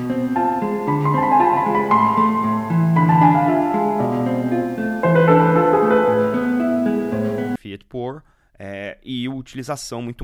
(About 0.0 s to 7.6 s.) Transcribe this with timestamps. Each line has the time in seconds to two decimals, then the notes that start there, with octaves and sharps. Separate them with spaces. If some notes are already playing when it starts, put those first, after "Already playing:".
Already playing: B2
0.10 C4
0.36 F4 A5
0.62 G#3
0.87 D3 B5
1.05 C6
1.14 C4 A5
1.23 B5
1.32 G#5
1.40 F4 A5
1.57 B5
1.66 G#3
1.75 B5
1.91 A2 C6
2.17 A3
2.44 A2
2.70 E3
2.96 D3 B5
3.09 A5
3.21 D4 G#5
3.35 F5
3.48 F4 E5
3.74 G#3
3.99 B2 D5
4.26 C4
4.52 F4
4.78 A3
5.03 E3 C5
5.15 B4
5.28 D4 A4
5.40 B4
5.55 F4 A4
5.73 G#4
5.82 A3
5.91 B4
6.08 A2
6.34 B3
6.60 E4
6.86 G#3
7.12 A2 C5
7.38 B3